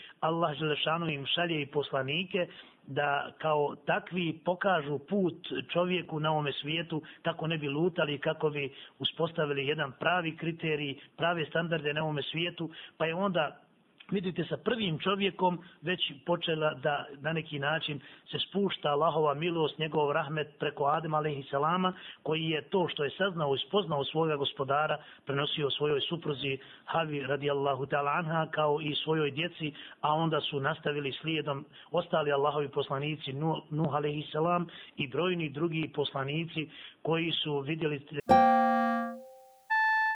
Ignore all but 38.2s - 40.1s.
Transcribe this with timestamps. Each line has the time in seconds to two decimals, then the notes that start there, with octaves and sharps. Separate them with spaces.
38.29 A#3 C5 G5
39.70 A5